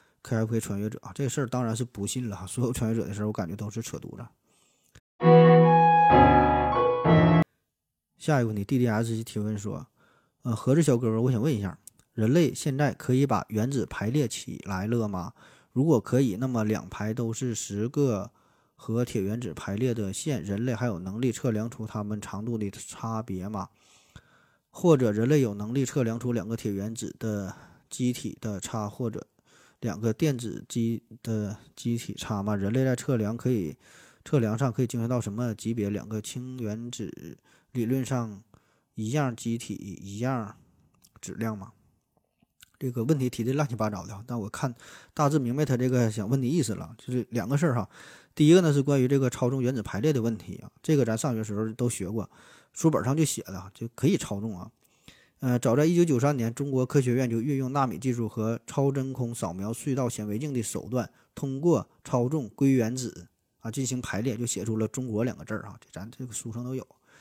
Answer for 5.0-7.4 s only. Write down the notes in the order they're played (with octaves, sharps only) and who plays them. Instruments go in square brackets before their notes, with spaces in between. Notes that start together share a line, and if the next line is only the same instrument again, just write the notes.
[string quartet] E3 B3 F#4
G#5
[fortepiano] D2 B2 C#4
B4 C#6
[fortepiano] D#2 A#2 D3 [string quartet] E3 E5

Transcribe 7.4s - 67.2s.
下一个问题，DDS 提问说，呃，盒子小哥哥，我想问一下，人类现在可以把原子排列起来了吗？如果可以，那么两排都是十个和铁原子排列的线，人类还有能力测量出它们长度的差别吗？或者人类有能力测量出两个铁原子的基体的差，或者两个电子基的基体差吗？人类在测量可以测量上可以精确到什么级别？两个氢原子理论上一样基体一样质量吗？这个问题提的乱七八糟的，但我看大致明白他这个想问的意思了，就是两个事儿哈。第一个呢是关于这个超重原子排列的问题啊，这个咱上学时候都学过。书本上就写的就可以操纵啊，呃，早在一九九三年，中国科学院就运用纳米技术和超真空扫描隧道显微镜的手段，通过操纵硅原子啊进行排列，就写出了“中国”两个字儿啊，这咱这个书上都有。